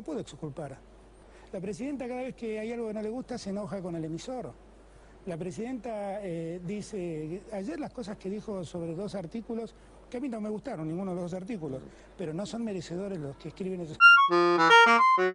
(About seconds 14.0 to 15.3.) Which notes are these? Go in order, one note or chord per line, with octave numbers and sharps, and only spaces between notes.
F6
C#6
F3
E3
A#4
A#3
C6
F#3